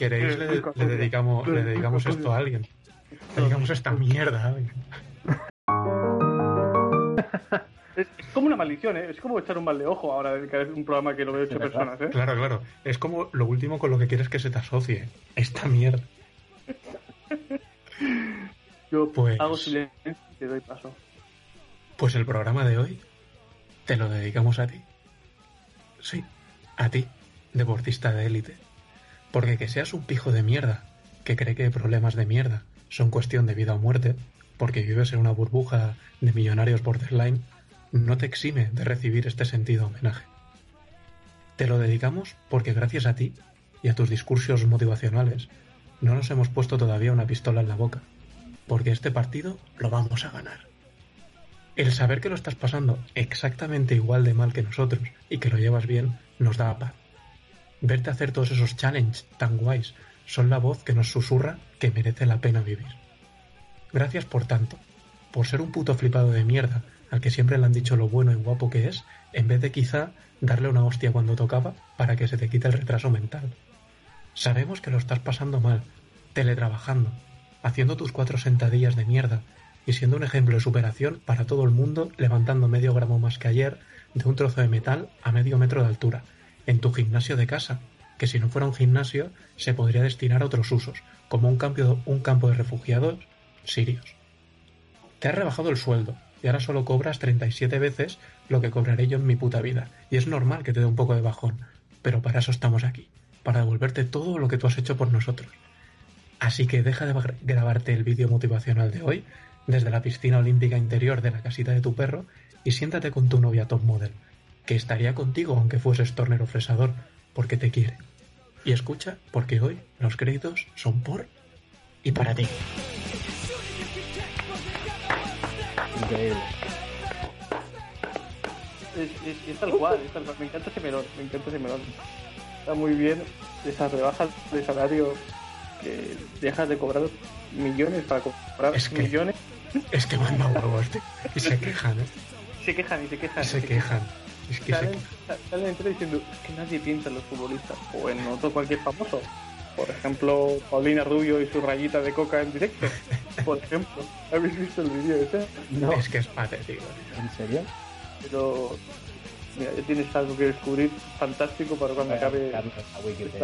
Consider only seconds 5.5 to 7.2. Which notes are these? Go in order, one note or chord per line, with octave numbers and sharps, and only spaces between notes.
G#2 C#6
G3
A#3
D#3 D#6
G#2
G3
A#3 C#6
D#3 D6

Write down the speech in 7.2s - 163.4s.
Es, como una maldición, ¿eh? Es como echar un mal de ojo ahora de que es un programa que lo ve ocho personas, ¿eh? Claro, claro. Es como lo último con lo que quieres que se te asocie. Esta mierda. Yo pues, hago silencio y te doy paso. Pues el programa de hoy te lo dedicamos a ti. Sí, a ti, deportista de élite. Porque que seas un pijo de mierda, que cree que problemas de mierda son cuestión de vida o muerte, porque vives en una burbuja de millonarios borderline, no te exime de recibir este sentido homenaje. Te lo dedicamos porque gracias a ti y a tus discursos motivacionales no nos hemos puesto todavía una pistola en la boca, porque este partido lo vamos a ganar. El saber que lo estás pasando exactamente igual de mal que nosotros y que lo llevas bien nos da paz. Verte hacer todos esos challenges tan guays son la voz que nos susurra que merece la pena vivir. Gracias por tanto, por ser un puto flipado de mierda al que siempre le han dicho lo bueno y guapo que es, en vez de quizá darle una hostia cuando tocaba para que se te quite el retraso mental. Sabemos que lo estás pasando mal, teletrabajando, haciendo tus cuatro sentadillas de mierda y siendo un ejemplo de superación para todo el mundo levantando medio gramo más que ayer de un trozo de metal a medio metro de altura, en tu gimnasio de casa, que si no fuera un gimnasio se podría destinar a otros usos, como un campo, un campo de refugiados sirios. Te has rebajado el sueldo y ahora solo cobras 37 veces lo que cobraré yo en mi puta vida. Y es normal que te dé un poco de bajón, pero para eso estamos aquí, para devolverte todo lo que tú has hecho por nosotros. Así que deja de grabarte el vídeo motivacional de hoy desde la piscina olímpica interior de la casita de tu perro y siéntate con tu novia top model, que estaría contigo aunque fueses tornero fresador, porque te quiere. Y escucha, porque hoy los créditos son por y para ti. Es, tal cual, Me encanta ese melón, me encanta ese melón. Está muy bien esas rebajas de salario que dejas de cobrar millones para comprar millones. Es que manda huevo este. Y se quejan, ¿eh? Se quejan y se quejan. se, quejan. Es que salen, salen diciendo, es que nadie piensa en los futbolistas. O en otro cualquier famoso. Por ejemplo, Paulina Rubio y su rayita de coca en directo. Por ejemplo, ¿habéis visto el vídeo ese? No. Es que es patético. ¿En serio? Pero mira, ya tienes algo que descubrir fantástico para cuando acabe